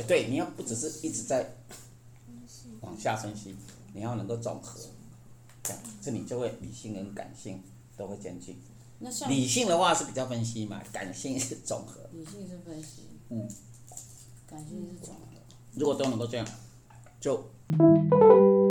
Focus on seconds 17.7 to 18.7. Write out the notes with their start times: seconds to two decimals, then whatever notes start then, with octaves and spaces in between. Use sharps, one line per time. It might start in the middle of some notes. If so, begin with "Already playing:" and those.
Already playing: D#3
17.80 E4
17.88 G2
18.12 G2 B4
18.21 A4
18.29 G4 B4
18.36 G3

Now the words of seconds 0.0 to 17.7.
对，你要不只是一直在往下分析。你要能够综合，这样，这你就会理性跟感性都会兼具。那像理性的话是比较分析嘛，感性是综合。理性是分析，嗯，感性是综合。如果都能够这样，就